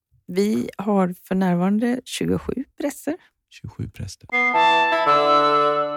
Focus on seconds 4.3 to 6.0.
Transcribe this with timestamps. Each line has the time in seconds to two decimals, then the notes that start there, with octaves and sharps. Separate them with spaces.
4.33 B3 C7
4.54 E3 A5
4.92 E4
5.07 D3 E6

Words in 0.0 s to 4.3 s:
Vi har för närvarande 27 präster 27 präster.